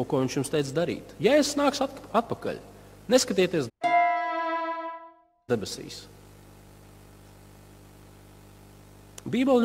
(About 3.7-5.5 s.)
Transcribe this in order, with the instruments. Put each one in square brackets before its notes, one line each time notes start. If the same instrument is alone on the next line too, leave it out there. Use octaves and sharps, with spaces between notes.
[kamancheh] E4 [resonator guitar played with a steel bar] F5